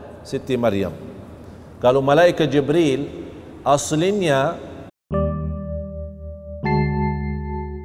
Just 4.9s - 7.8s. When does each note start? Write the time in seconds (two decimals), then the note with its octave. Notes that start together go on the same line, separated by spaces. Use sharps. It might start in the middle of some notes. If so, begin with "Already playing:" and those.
5.11 D#2 G3 D5
6.63 D2 G#3 F#4 A5 C7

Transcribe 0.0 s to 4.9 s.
Siti Maryam. Kalau malaikat Jibril aslinya